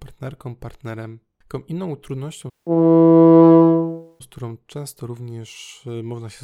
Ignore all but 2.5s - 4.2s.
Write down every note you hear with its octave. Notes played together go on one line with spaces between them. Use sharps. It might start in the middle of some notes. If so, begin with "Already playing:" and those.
E3